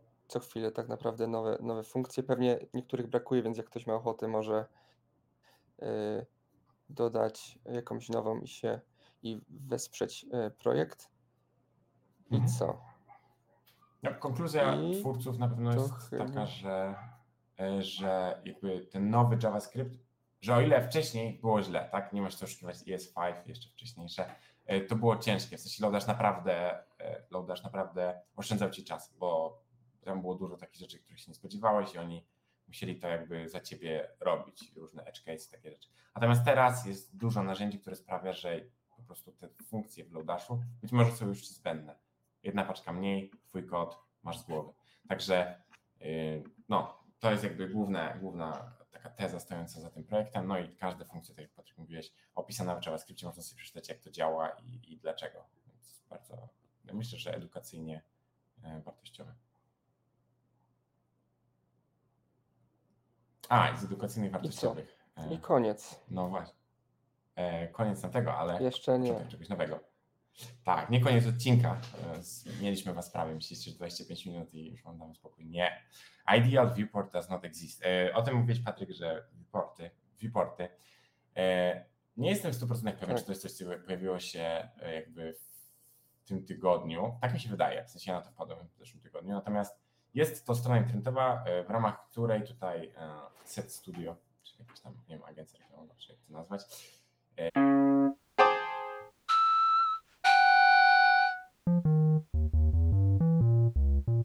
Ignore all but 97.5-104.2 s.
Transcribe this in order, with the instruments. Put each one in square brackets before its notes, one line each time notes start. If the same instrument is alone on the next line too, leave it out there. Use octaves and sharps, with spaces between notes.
[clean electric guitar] C#3
[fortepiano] G#4 C5 G5 A5 D6 D#6
[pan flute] E6
[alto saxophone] F#5 [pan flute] G5
[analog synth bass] F3
D#3
D#2
D#2
E2
G2
E3
A#2
C#2
A#2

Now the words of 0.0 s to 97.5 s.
co chwilę tak naprawdę nowe, nowe funkcje. Pewnie niektórych brakuje, więc jak ktoś ma ochotę, może y, dodać jakąś nową i się i wesprzeć y, projekt. I mhm. co? No, konkluzja I twórców na pewno jest taka, że, że jakby ten nowy JavaScript, że o ile wcześniej było źle, tak, nie masz co oszukiwać ES5, jeszcze wcześniejsze, E, to było ciężkie. W sensie Lodash naprawdę, e, Lodash naprawdę oszczędzał ci czas, bo tam było dużo takich rzeczy, których się nie spodziewałeś i oni musieli to jakby za ciebie robić, różne edge case, takie rzeczy. Natomiast teraz jest dużo narzędzi, które sprawia, że po prostu te funkcje w Lodashu być może są już zbędne. Jedna paczka mniej, twój kod masz z głowy. Także y, no, to jest jakby główna, główna taka teza stojąca za tym projektem, no i każde funkcje, tak jak Patryk mówiłeś, opisana w JavaScriptie, można sobie przeczytać, jak to działa i, i dlaczego. Więc bardzo, myślę, że edukacyjnie e, wartościowe. A, i z edukacyjnych wartościowych. E, I koniec. No właśnie. Koniec tamtego, ale jeszcze nie. czegoś nowego. Tak, nie koniec odcinka. Mieliśmy Was prawie, myślicie, że 25 minut i już Wam damy spokój. Nie. Ideal viewport does not exist. E, o tym mówiłeś, Patryk, że viewporty, viewporty. E, nie jestem w 100% pewien, tak. czy to jest coś, co pojawiło się e, jakby w tym tygodniu. Tak mi się wydaje, w sensie ja na to wpadłem w zeszłym tygodniu. Natomiast jest to strona internetowa, w ramach której tutaj Set Studio, czy jakaś tam, nie wiem, agencja reklamowa, czy jak to nazwać,